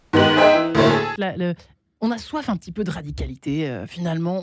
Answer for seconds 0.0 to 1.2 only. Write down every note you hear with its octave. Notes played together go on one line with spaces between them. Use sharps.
G#2 D#3 B3 D#4 G4 F#7
D#4 G#4 C5 D#5 E5 G5
E3
D2 A2 A#3 E4 C5 C#5
G#4 A4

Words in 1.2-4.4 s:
la, on a soif un petit peu de radicalité, euh, finalement.